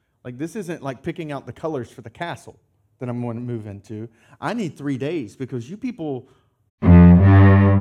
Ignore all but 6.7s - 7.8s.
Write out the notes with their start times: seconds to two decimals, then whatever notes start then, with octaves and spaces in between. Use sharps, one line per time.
6.84 F2
7.22 G2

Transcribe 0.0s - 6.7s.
like this isn't like picking out the colors for the castle that I'm going to move into. I need three days because you people